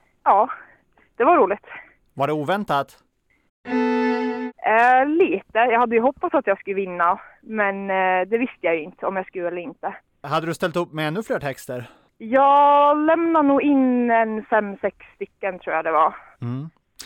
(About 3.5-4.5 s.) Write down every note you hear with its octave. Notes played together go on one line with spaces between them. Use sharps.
B3 A4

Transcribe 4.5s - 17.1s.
Lite. Jag hade ju hoppats att jag skulle vinna, men det visste jag ju inte om jag skulle eller inte. Hade du ställt upp med ännu fler texter? Jag lämnade nog in en fem, sex stycken tror jag det var. Mm.